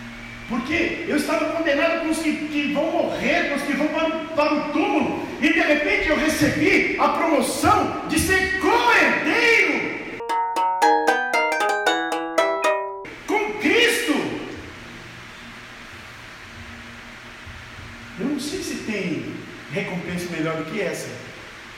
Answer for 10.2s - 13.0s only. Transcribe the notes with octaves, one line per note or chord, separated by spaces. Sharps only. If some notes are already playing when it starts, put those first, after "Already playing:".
Already playing: A#3
F#3
F#3
D#3 G#5
B3 G5
D#3 F5
G5
G#3
G5
E3 F#5
E3
G3 E5
G3 D#5